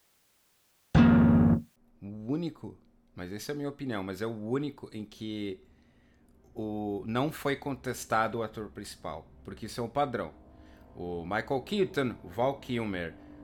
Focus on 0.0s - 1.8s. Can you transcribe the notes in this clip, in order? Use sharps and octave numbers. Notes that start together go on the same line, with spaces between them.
G#1 F2 C#3 A#3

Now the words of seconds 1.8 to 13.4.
o único, mas essa é a minha opinião, mas é o único em que o, não foi contestado o ator principal, porque isso é um padrão. O Michael Keaton, o Val Kilmer,